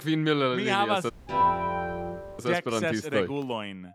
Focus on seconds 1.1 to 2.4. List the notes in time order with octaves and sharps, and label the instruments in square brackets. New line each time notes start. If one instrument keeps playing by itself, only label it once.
[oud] F2 F4 B4 [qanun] G3 C4 E5 [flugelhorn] G5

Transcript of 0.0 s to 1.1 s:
kvin mil el Mi havas